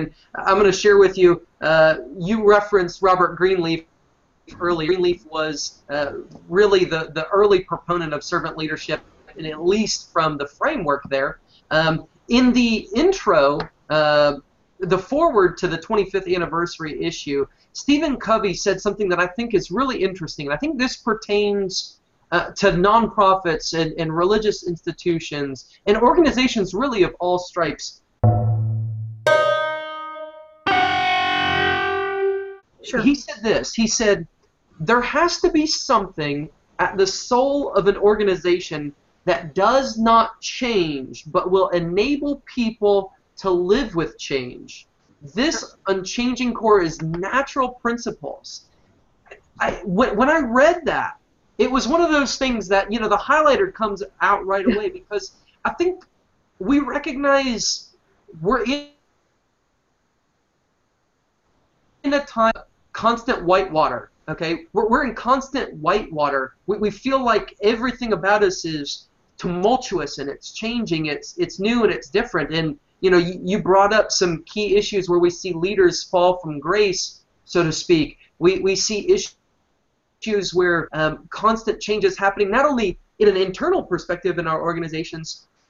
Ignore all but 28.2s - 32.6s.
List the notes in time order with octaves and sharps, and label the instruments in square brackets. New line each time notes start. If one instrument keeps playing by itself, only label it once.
[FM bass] A2
[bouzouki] D#4
[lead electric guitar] G4 F#5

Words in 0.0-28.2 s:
And I'm going to share with you, uh, you referenced Robert Greenleaf earlier. Greenleaf was uh, really the, the early proponent of servant leadership, and at least from the framework there. Um, in the intro, uh, the forward to the 25th anniversary issue, Stephen Covey said something that I think is really interesting, and I think this pertains uh, to nonprofits and, and religious institutions and organizations really of all stripes.